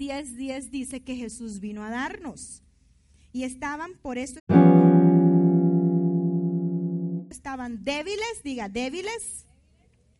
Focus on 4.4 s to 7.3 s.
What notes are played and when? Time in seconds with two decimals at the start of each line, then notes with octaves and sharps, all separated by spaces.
4.49 E3 F3 G3 B3 C#4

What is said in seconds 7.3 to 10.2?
estaban débiles, diga débiles,